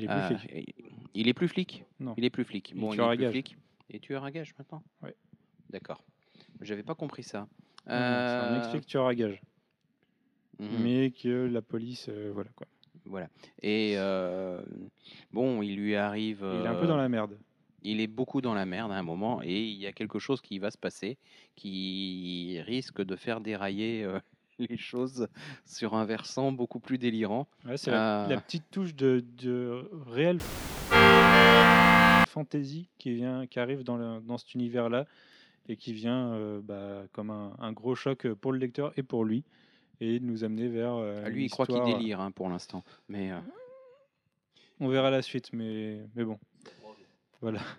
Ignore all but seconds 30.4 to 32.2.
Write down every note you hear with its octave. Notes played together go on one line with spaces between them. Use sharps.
G2 F3 A#3 G4 A#4
A#4 D5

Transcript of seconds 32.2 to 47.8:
fantasy qui, vient, qui arrive dans, le- dans cet univers-là et qui vient euh, bah, comme un, un gros choc pour le lecteur et pour lui et nous amener vers. euh, Lui, il croit qu'il délire hein, pour l'instant. Mais euh, On verra la suite, mais, mais bon. Voilà.